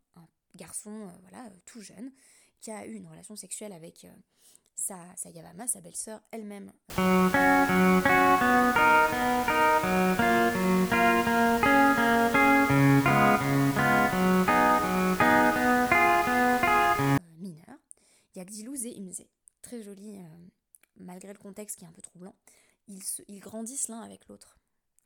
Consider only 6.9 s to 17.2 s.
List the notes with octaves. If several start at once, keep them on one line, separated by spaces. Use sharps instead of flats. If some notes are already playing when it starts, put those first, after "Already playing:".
F#3
C#4 F#4
F#3
C#4 F#4
B3
D#4 A#4
B3
D#4 A#4
F#3
A#3 F4
F#3
A#3 F4
A#3
C#4 G#4
A#3
C#4 G#4
C#3
G#3 B3 F4
C#3
G#3 B3 F4
F#3
B3 D#4 G#4
F#3
B3 D#4 G#4
B3
F4 G#4
B3
F4 G#4
C#3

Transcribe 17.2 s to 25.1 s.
mineure. Yagdilouz et Imze. Très joli, malgré le contexte qui est un peu troublant. Ils, ils grandissent l'un avec l'autre.